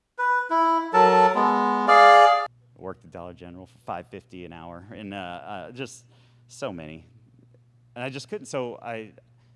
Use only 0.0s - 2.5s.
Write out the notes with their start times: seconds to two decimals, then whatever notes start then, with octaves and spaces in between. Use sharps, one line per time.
0.18 B4
0.50 E4
0.93 F#3 A4 A#4 A5
1.35 G#3 B3
1.88 G#4 D5 F5